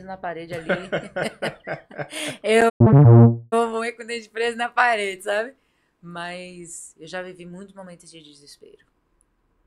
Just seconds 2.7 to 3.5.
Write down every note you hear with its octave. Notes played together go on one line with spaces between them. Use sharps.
A#2
A3
C#3
D3
A#2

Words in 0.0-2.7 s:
na parede ali, eu